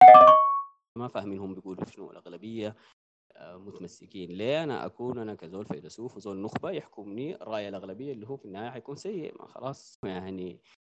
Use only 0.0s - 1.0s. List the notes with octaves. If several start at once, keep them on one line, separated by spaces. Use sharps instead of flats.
F#5
D#5
D6
D#5
C#6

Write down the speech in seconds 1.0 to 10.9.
ما فاهمين هم بيقولوا شنو. الأغلبية متمسكين. ليه؟ أنا أكون أنا كزول فيلسوف وزول نخبة يحكمني رأي الأغلبية اللي هو في النهاية حيكون سيء. ما خلاص يعني